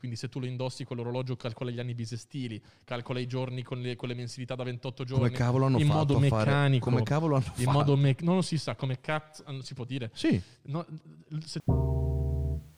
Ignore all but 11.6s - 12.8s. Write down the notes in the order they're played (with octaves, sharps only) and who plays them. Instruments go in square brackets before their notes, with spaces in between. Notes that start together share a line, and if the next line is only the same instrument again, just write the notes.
[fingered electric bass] D2 C3 D#3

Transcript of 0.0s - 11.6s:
quindi se tu lo indossi con l'orologio calcola gli anni bisestili, calcola i giorni con le, con le mensilità da 28 giorni, Come cavolo hanno in fatto modo a fare- meccanico, come cavolo hanno in fatto? modo mec- non si sa come cazzo si può dire. Sì, No, se